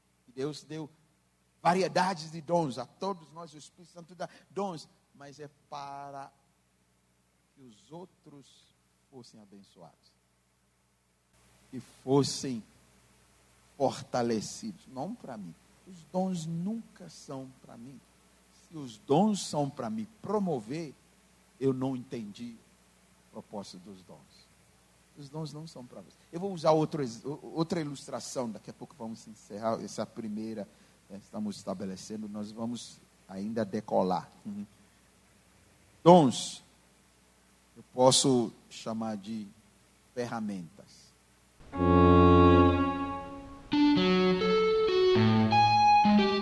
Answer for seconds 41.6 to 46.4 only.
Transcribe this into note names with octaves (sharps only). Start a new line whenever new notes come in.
F2 C#4
D4
F#3
A4
F#4
A2
G#5
G#3
G4